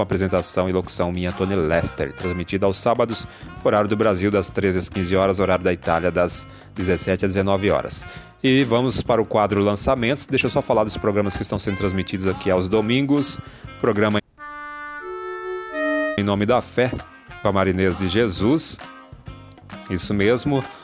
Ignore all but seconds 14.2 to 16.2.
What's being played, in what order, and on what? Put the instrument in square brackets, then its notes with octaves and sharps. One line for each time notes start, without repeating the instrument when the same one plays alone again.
[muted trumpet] D4
[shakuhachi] F#4 [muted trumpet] A4
[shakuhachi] D4 [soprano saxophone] D#5